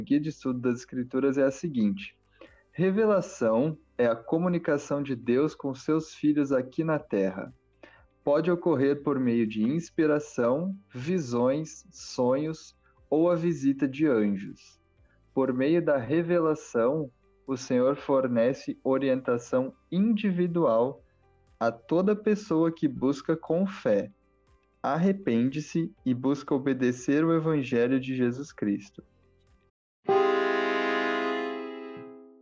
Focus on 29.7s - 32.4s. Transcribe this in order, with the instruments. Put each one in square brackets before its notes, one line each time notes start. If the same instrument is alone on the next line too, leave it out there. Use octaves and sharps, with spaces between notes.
[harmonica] G#3 F4 [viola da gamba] C4 E4 G#4 [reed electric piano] G4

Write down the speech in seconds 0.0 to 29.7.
Guia de Estudo das Escrituras é a seguinte: revelação é a comunicação de Deus com seus filhos aqui na Terra. Pode ocorrer por meio de inspiração, visões, sonhos ou a visita de anjos. Por meio da revelação, o Senhor fornece orientação individual a toda pessoa que busca com fé, arrepende-se e busca obedecer o Evangelho de Jesus Cristo.